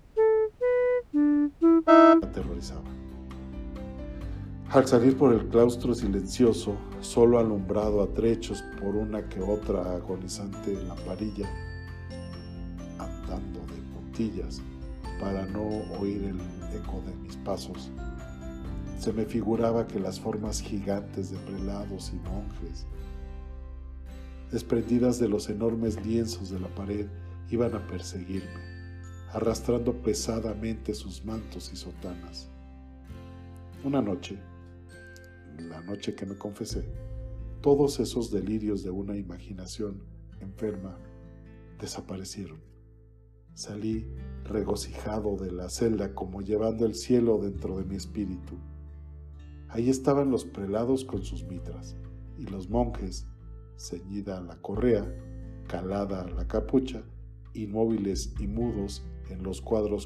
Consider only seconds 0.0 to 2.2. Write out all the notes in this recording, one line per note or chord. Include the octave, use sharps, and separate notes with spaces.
A4
B4
D4
E4
D#4 E4 E5